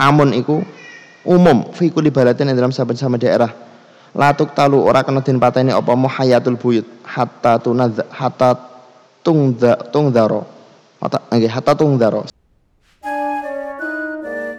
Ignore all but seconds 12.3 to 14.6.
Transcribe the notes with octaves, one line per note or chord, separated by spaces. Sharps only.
D4 G#5
C#4 C#5 D5
D#4 E4 F#6
G#2 A#3 D5